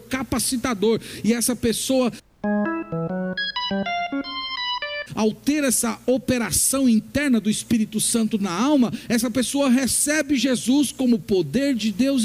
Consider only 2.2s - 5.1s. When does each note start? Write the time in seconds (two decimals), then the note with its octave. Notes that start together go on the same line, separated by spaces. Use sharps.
2.44 G#3
2.66 E4
2.92 E3
3.09 F#3
3.38 G#6
3.56 B5
3.71 G3
3.86 F5
4.12 C#4
4.24 C6
4.57 B5
4.82 D5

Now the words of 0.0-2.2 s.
capacitador. E essa pessoa,